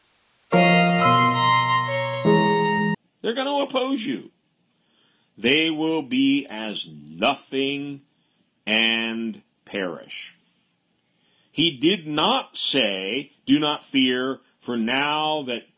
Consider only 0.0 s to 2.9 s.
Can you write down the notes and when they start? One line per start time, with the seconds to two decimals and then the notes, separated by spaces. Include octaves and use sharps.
0.52 F3 A#4 C#5 D#5 F5
1.01 B2 C6 E6
1.33 A#5 C6
1.87 C#5
2.25 E3 G#3 G#4 A#5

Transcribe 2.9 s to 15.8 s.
they're going to oppose you. They will be as nothing and perish. He did not say, do not fear, for now that